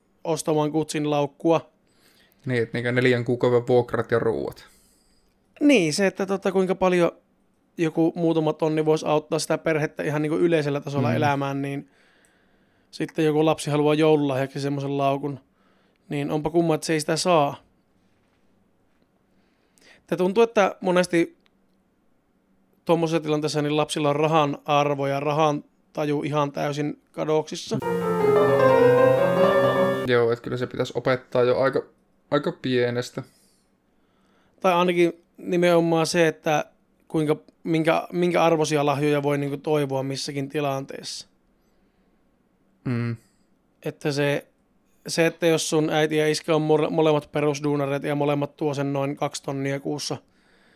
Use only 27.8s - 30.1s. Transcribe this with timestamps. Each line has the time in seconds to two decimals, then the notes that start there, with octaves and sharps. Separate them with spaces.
27.82 F3 A#4
28.01 F3 A4
28.20 C3 G#4
28.36 C3 D5
28.48 C#5
28.59 C3 C5
28.69 A#4
28.78 C3 B4
28.97 C3 C5
29.17 F3 C#5
29.36 G3 C#5
29.44 D5
29.51 C3 C#5
29.64 D5
29.75 G3 C#5